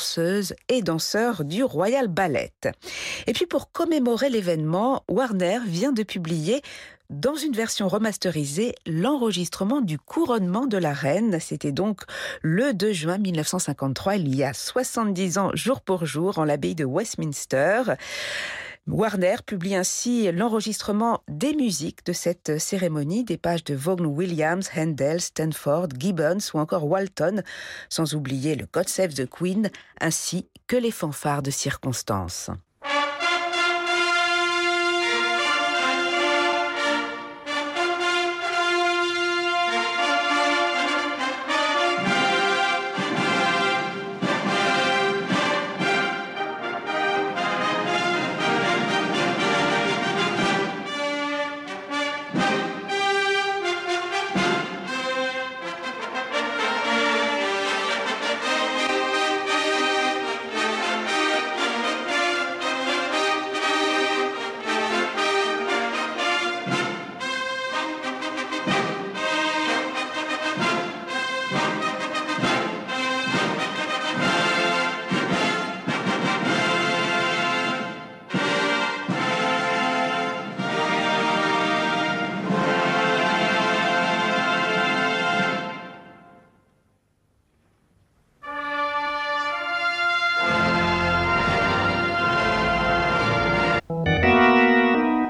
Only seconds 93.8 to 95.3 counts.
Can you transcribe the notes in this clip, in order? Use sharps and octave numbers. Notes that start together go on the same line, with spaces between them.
E3
F2 D#3 D5 F#5
A#3 B3 F#4 A#4 E5
B3 D#4